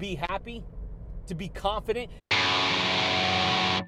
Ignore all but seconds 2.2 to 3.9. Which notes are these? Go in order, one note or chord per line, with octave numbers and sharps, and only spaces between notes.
F#2 A2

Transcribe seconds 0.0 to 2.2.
be happy, to be confident.